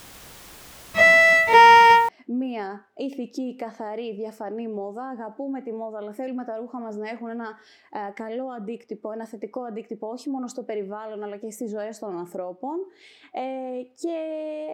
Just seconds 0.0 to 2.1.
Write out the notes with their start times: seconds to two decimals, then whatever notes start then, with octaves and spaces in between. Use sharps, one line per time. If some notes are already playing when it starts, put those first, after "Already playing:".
0.96 E5
1.49 A#4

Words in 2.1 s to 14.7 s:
μία ηθική, καθαρή, διαφανή μόδα. Αγαπούμε τη μόδα, αλλά θέλουμε τα ρούχα μας να έχουν ένα καλό αντίκτυπο, ένα θετικό αντίκτυπο, όχι μόνο στο περιβάλλον, αλλά και στις ζωές των ανθρώπων. Ε, και